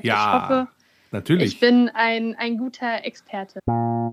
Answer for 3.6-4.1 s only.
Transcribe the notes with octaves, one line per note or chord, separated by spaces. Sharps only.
A#2